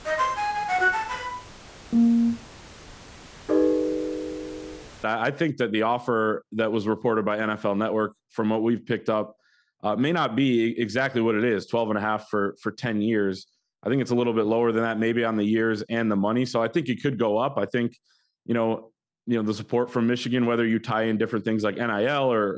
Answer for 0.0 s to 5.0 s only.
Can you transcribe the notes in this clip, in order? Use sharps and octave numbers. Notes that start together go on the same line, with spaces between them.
D#5
C6
G#5
G#5
F#5
F#4
A5
B5
A#3
D#4 G4 A4 B4 D5 D#5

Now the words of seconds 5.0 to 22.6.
I, I, think that the offer that was reported by NFL Network, from what we've picked up, uh, may not be exactly what it is 12 and a half for for 10 years. I think it's a little bit lower than that, maybe on the years and the money. So I think it could go up. I think, you know, you know the support from Michigan, whether you tie in different things like NIL or